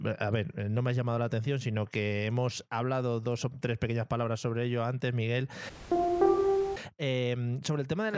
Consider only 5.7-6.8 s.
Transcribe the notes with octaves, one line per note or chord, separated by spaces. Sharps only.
F4
G4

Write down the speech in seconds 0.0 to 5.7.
a ver, no me has llamado la atención, sino que hemos hablado dos o tres pequeñas palabras sobre ello antes, Miguel,